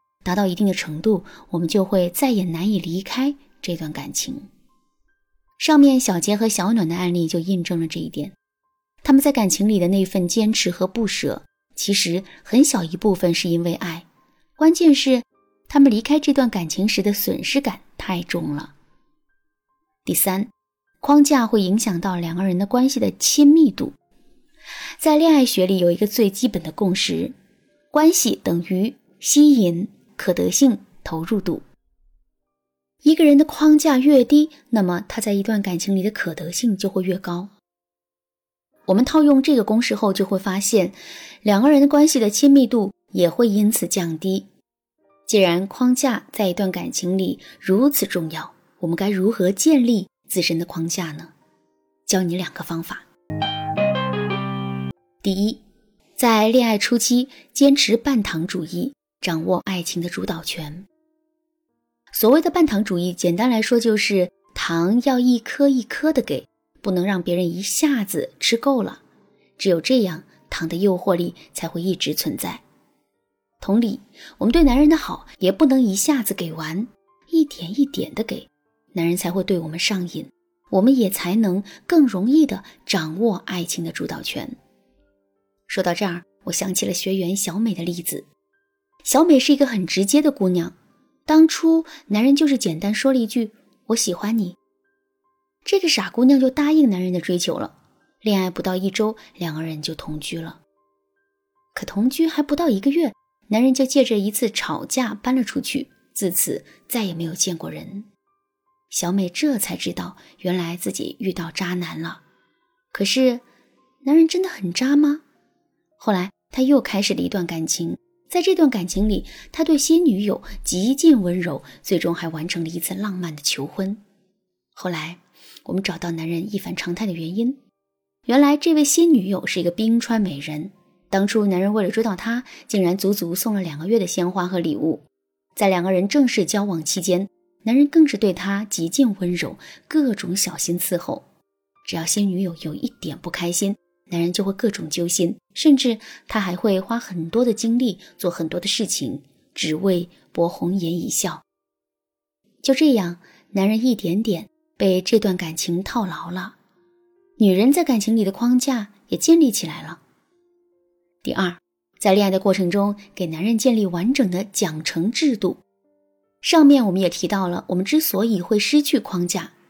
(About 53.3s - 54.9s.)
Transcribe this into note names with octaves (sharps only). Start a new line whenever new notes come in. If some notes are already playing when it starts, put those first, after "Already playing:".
Already playing: G#2 D#3 D#4
G5
C3 G3 D#5
C5
G#4
G4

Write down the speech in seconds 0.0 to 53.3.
达到一定的程度，我们就会再也难以离开这段感情。上面小杰和小暖的案例就印证了这一点。他们在感情里的那份坚持和不舍，其实很小一部分是因为爱，关键是他们离开这段感情时的损失感。太重了。第三，框架会影响到两个人的关系的亲密度。在恋爱学里有一个最基本的共识：关系等于吸引、可得性、投入度。一个人的框架越低，那么他在一段感情里的可得性就会越高。我们套用这个公式后，就会发现两个人的关系的亲密度也会因此降低。既然框架在一段感情里如此重要，我们该如何建立自身的框架呢？教你两个方法。